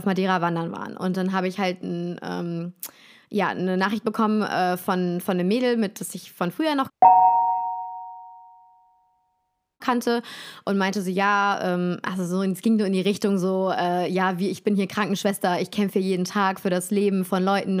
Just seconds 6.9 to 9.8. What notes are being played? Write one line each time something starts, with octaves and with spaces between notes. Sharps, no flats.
F#5 A#5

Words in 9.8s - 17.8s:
kannte und meinte so, ja, ähm, also so, es ging nur in die Richtung so, äh, ja, wie ich bin hier Krankenschwester, ich kämpfe jeden Tag für das Leben von Leuten